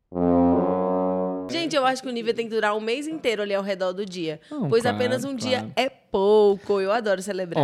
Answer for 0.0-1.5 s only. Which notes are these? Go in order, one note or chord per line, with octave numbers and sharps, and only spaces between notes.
F2
F#2